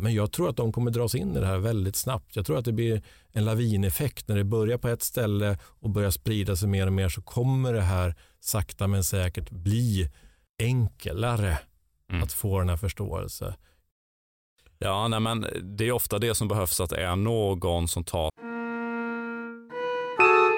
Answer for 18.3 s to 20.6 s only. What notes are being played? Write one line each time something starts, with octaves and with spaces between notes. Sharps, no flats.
A#3
B4
F#4 G#4 A4 A5 D#6 E6 D#7 E7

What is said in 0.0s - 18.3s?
Men jag tror att de kommer dras in i det här väldigt snabbt. Jag tror att det blir en lavineffekt. När det börjar på ett ställe och börjar sprida sig mer och mer så kommer det här sakta men säkert bli enklare mm. att få den här förståelsen. Ja, nej, men det är ofta det som behövs, att det är någon som tar